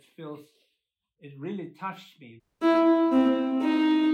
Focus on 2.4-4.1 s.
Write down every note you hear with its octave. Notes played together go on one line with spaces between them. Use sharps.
E4
C4
D#4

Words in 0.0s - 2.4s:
feels, it really touched me